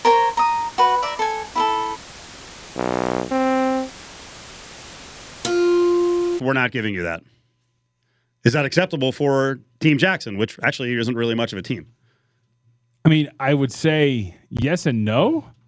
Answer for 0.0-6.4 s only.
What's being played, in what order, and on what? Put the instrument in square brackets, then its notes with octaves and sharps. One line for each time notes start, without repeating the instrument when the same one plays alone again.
[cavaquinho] A#4 C5 C#5 A#5
A#5 D#6
F#4 B4
D5 E5 A#5
A4 G#5
E4 G#4 A4
[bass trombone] B1
C4
[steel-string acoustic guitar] F4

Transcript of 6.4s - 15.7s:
We're not giving you that. Is that acceptable for Team Jackson, which actually isn't really much of a team? I mean, I would say yes and no.